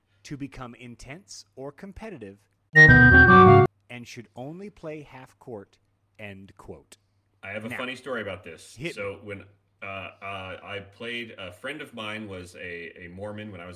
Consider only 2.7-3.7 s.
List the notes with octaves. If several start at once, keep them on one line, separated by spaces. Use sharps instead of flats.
D#3 A#6
D2 B2 B3 G6
E2 B2 C4 F#4
G2 F#3 F#4 D6
G#2 C#3 F5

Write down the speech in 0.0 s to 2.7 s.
to become intense or competitive,